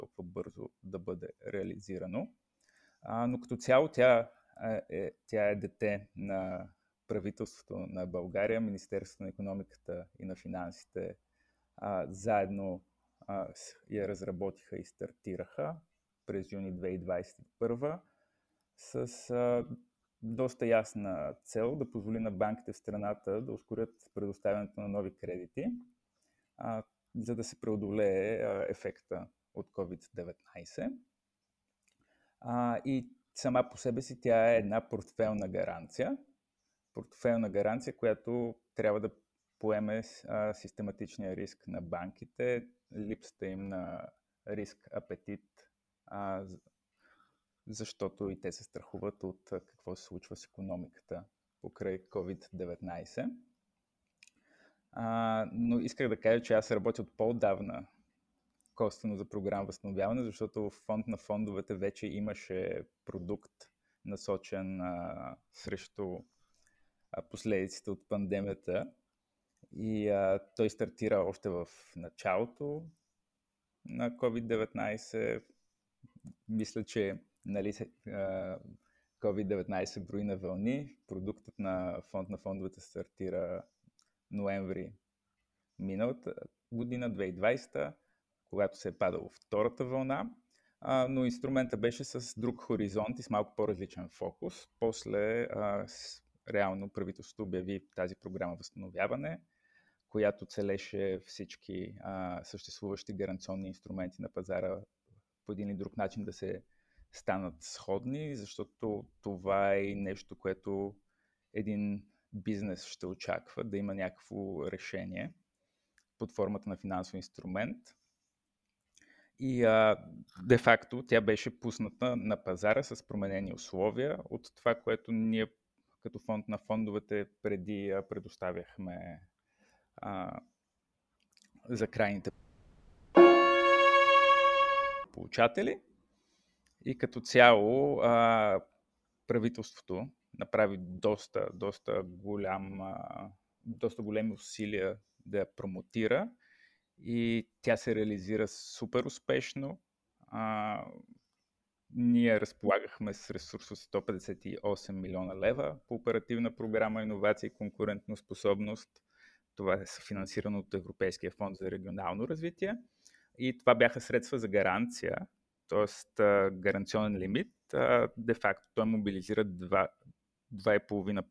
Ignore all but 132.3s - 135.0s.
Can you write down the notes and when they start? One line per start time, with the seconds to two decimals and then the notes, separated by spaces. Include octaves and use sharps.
133.17 F4 C#5